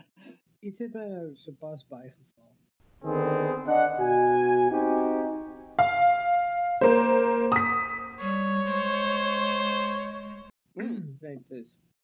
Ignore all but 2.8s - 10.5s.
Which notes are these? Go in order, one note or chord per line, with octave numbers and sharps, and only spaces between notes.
D3 D#3 B3 C4 G#4
D4 D#5 F#5
B2 F#4 G#5
C4 D#4 F#4 G4
F5
A#3 C5
D#6 B6
G3 C#5
G#3 C5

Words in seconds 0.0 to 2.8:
iets het my nou so pas bygeval.